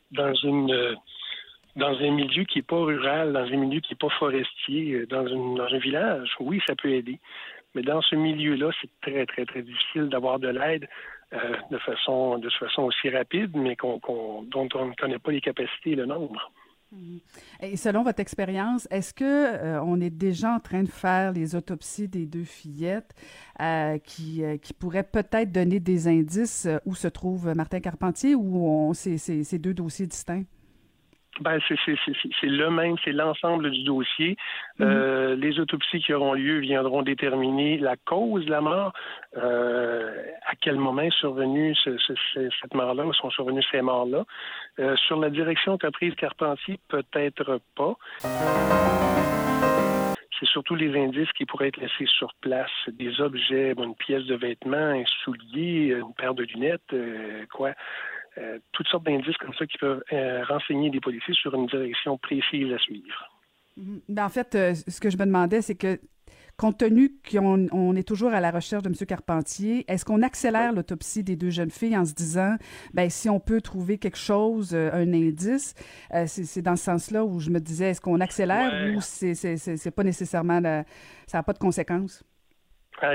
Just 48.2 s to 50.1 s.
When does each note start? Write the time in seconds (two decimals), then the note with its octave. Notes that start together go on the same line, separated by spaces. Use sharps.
48.24 C3 D#5
48.35 D#3 F#5
48.46 C5 D#5
48.55 C2
48.70 F#2 C5 D#5
48.85 F#3 D#5 G5
49.01 C4 D5 F#5
49.16 D3 C5 D#5
49.32 A3
49.47 C4
49.62 D#3 C5 D#5
49.78 G3
49.93 C4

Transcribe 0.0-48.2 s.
dans une, euh, dans un milieu qui n'est pas rural, dans un milieu qui n'est pas forestier, euh, dans, une, dans un village, oui, ça peut aider. Mais dans ce milieu-là, c'est très, très, très difficile d'avoir de l'aide euh, de façon de façon aussi rapide, mais dont on ne connaît pas les capacités et le nombre. Mhm. Et selon votre expérience, est-ce que euh, on est déjà en train de faire les autopsies des deux fillettes qui, qui pourraient peut-être donner des indices où se trouve Martin Carpentier ou on, c'est, c'est deux dossiers distincts? Ben, c'est le même, c'est l'ensemble du dossier. Mhm. euh, les autopsies qui auront lieu viendront déterminer la cause de la mort, euh, à quel moment est survenue ce, ce, cette mort-là, ou sont survenues ces morts-là. Euh, sur la direction qu'a prise Carpentier, peut-être pas.